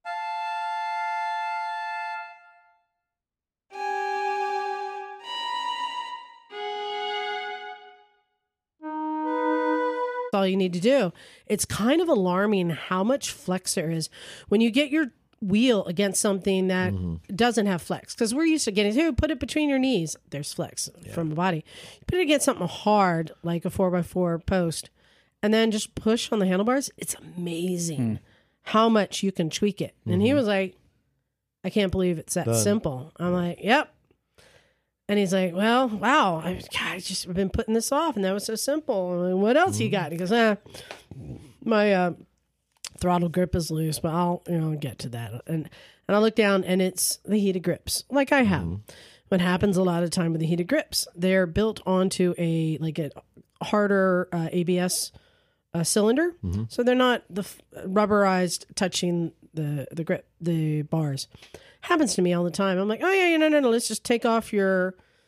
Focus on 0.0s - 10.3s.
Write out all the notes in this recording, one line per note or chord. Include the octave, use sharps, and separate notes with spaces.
F5 A5
G4 G#5
A#5 B5
G#4 F#5
D#4
B4